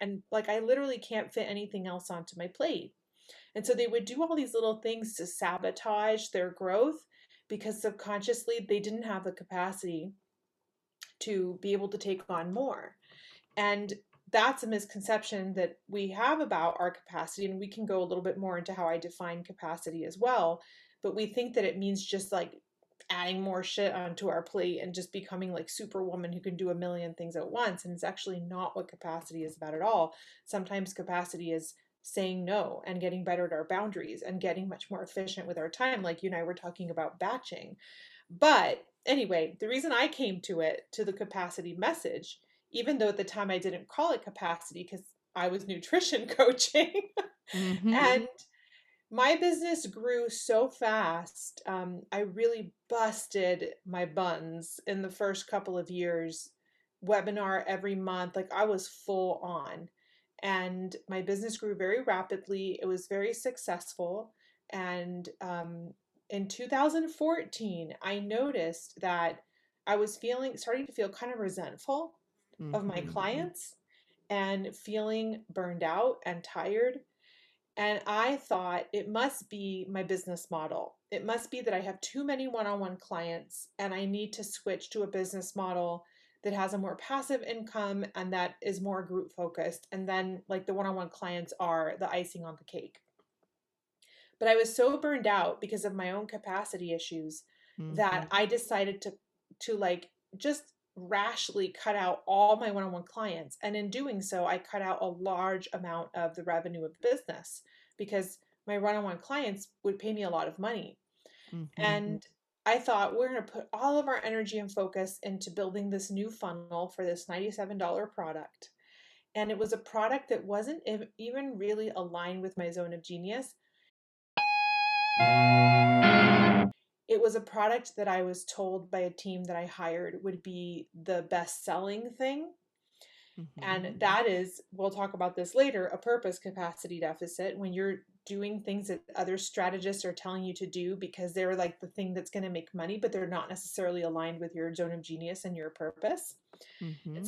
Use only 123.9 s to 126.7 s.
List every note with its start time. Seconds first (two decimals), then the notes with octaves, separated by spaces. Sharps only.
124.38 G#5
125.20 B2 F5
126.03 G2 G#3 F4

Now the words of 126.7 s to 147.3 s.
it was a product that I was told by a team that I hired would be the best selling thing. Mhm. And that is, we'll talk about this later, a purpose capacity deficit when you're doing things that other strategists are telling you to do because they're like the thing that's going to make money, but they're not necessarily aligned with your zone of genius and your purpose. And Mhm.